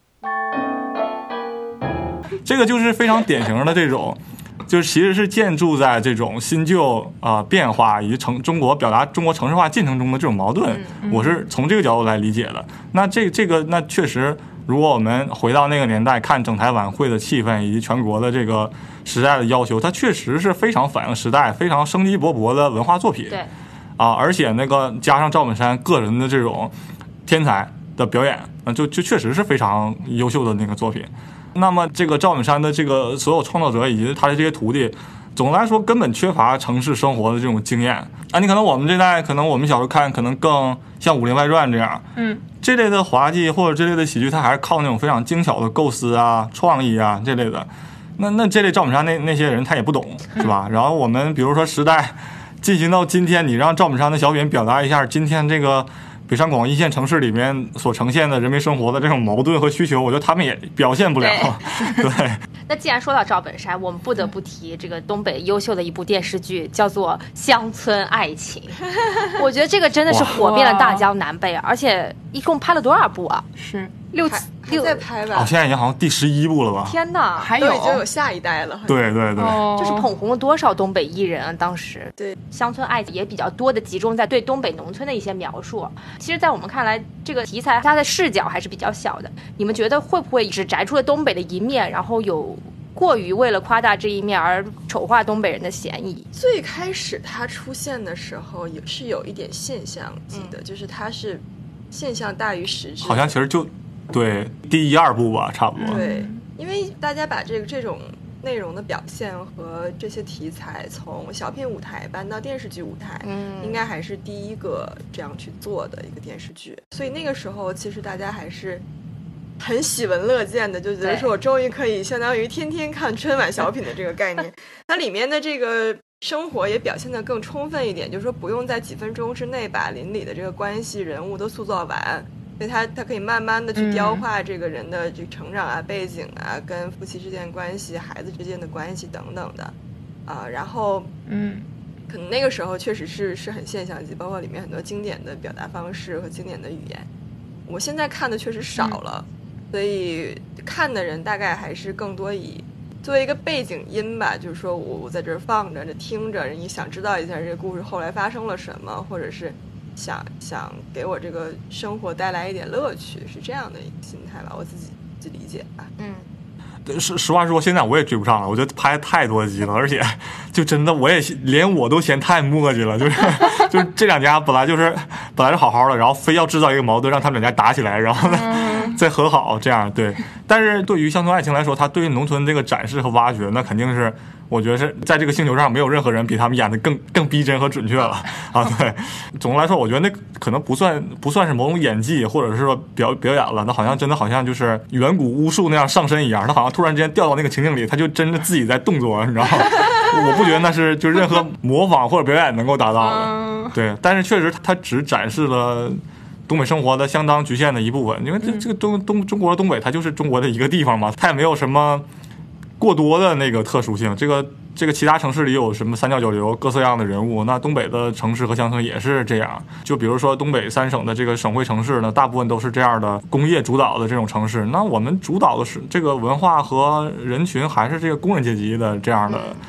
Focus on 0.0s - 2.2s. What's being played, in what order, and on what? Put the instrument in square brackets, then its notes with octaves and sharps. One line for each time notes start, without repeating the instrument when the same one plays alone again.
[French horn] A3 [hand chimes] G5 C#6 A6
[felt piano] B3 C#4 F#5 [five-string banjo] D#4
[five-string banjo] F4 A4 E5
[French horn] A#3 [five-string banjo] G4 B4 G#5
[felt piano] E1 D2 E4 [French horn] F3 [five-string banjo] C4 G#4 G#5